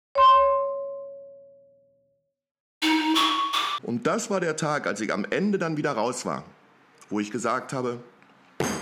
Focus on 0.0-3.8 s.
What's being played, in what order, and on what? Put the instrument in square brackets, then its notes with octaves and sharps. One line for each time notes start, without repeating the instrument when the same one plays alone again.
[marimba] C#5 C6
[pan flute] D#4
C#6
D6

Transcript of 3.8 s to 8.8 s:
Und das war der Tag, als ich am Ende dann wieder raus war, wo ich gesagt habe,